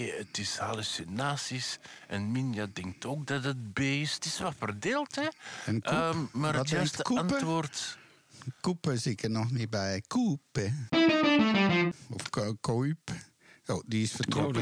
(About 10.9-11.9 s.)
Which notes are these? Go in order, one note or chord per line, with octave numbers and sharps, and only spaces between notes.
E4
D#4
D4
A3
G3
F3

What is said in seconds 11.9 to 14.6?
Of ko- koip. Oh, die is vertrokken.